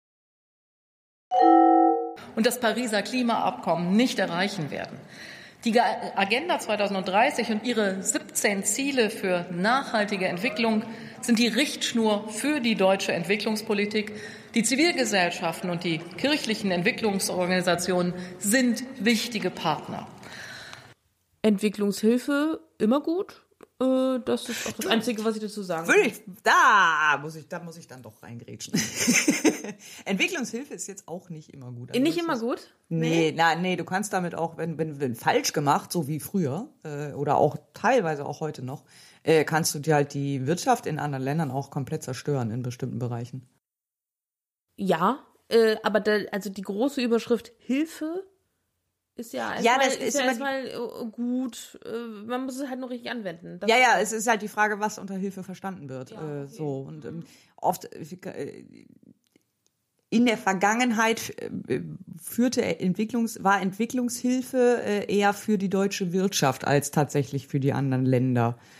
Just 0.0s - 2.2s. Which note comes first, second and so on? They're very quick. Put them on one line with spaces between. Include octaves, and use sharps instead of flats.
F#5 C5 G5 A#4 E4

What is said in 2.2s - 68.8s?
und das Pariser Klimaabkommen nicht erreichen werden. Die Agenda 2030 und ihre 17 Ziele für nachhaltige Entwicklung sind die Richtschnur für die deutsche Entwicklungspolitik. Die Zivilgesellschaften und die kirchlichen Entwicklungsorganisationen sind wichtige Partner. Entwicklungshilfe immer gut. Äh, Das ist auch das Einzige, was ich dazu sagen Würde kann. ich, da muss ich, da muss ich dann doch reingrätschen. Entwicklungshilfe ist jetzt auch nicht immer gut. Also Nicht immer ist- gut? Nee, na, nee, du kannst damit auch, wenn, wenn, wenn falsch gemacht, so wie früher, äh, oder auch teilweise auch heute noch, äh, kannst du dir halt die Wirtschaft in anderen Ländern auch komplett zerstören in bestimmten Bereichen. Ja, äh, aber da, also die große Überschrift Hilfe ist ja erstmal, Ja, das ist ist ja erstmal äh, gut. Äh, man muss es halt nur richtig anwenden. Das ja, ja, es ist halt die Frage, was unter Hilfe verstanden wird. äh, so und ähm, oft in der Vergangenheit führte Entwicklungs war Entwicklungshilfe eher für die deutsche Wirtschaft als tatsächlich für die anderen Länder.